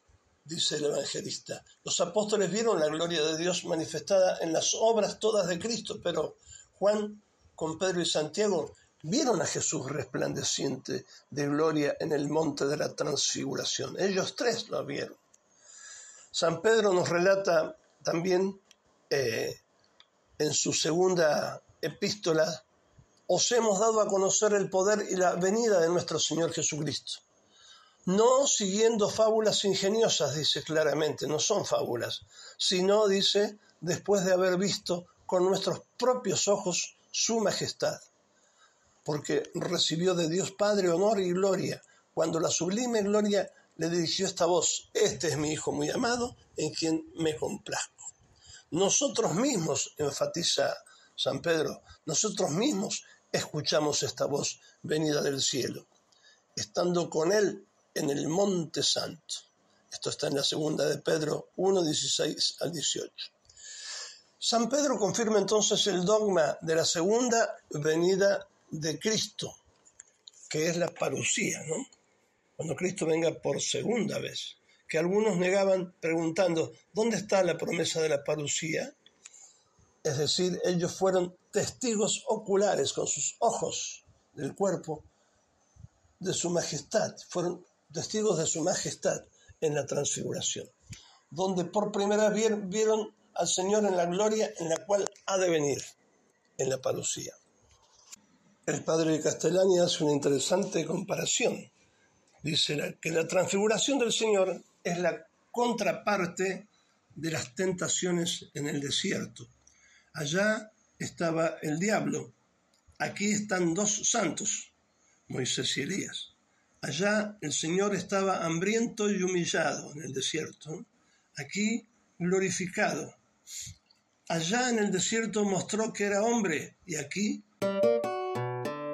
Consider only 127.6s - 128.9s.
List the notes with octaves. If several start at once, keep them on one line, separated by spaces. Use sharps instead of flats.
G3
A#3
F#4
B2
D3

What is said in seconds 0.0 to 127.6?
dice el evangelista. Los apóstoles vieron la gloria de Dios manifestada en las obras todas de Cristo, pero Juan con Pedro y Santiago vieron a Jesús resplandeciente de gloria en el monte de la transfiguración. Ellos tres lo vieron. San Pedro nos relata también eh, en su segunda epístola, os hemos dado a conocer el poder y la venida de nuestro Señor Jesucristo no siguiendo fábulas ingeniosas, dice claramente, no son fábulas, sino, dice, después de haber visto con nuestros propios ojos su majestad, porque recibió de Dios Padre honor y gloria, cuando la sublime gloria le dirigió esta voz, este es mi Hijo muy amado, en quien me complazco. Nosotros mismos, enfatiza San Pedro, nosotros mismos escuchamos esta voz venida del cielo. Estando con Él en el Monte Santo. Esto está en la segunda de Pedro 1, 16 al 18. San Pedro confirma entonces el dogma de la segunda venida de Cristo, que es la parucía, ¿no? Cuando Cristo venga por segunda vez, que algunos negaban preguntando, ¿dónde está la promesa de la parucía? Es decir, ellos fueron testigos oculares con sus ojos del cuerpo de su majestad, fueron testigos de su majestad en la transfiguración, donde por primera vez vieron al Señor en la gloria en la cual ha de venir, en la parucía. El padre de Castellani hace una interesante comparación. Dice que la transfiguración del Señor es la contraparte de las tentaciones en el desierto. Allá estaba el diablo, aquí están dos santos, Moisés y Elías. Allá el Señor estaba hambriento y humillado en el desierto, aquí glorificado. Allá en el desierto mostró que era hombre y aquí,